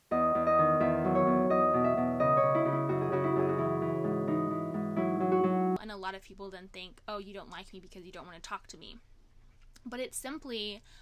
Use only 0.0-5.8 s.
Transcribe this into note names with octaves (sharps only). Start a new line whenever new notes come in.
E2 D#5
E2
D#5
D#3
E2 E5
F#3
C#5
E2
E2 D#5
B2
E5
B2
C#3 D#5
C#5
C#3
E4
C#3
E4
F#2 F#4
G#4
C#3 F#4
E4
F#2 G#4
F#4
E3 E4
E3
G#2
E3 D#4
E3
G#2
F#3 E4
F#3
F#4
F#3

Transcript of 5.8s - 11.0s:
And a lot of people then think oh you don't like me because you don't want to talk to me but it's simply